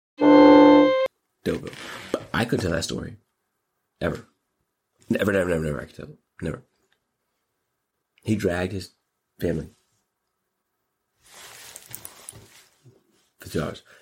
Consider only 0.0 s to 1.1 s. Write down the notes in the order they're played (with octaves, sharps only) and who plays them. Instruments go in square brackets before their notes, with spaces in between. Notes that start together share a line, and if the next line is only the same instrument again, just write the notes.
[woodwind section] C#2 D4 [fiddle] C5